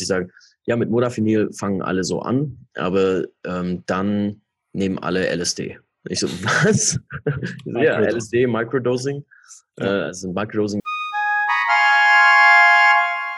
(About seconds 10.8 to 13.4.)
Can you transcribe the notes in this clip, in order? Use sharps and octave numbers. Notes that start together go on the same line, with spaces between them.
D#6
G#5
A#5 B5 C#6 D#6
F5 G#5 C6 C#6 F6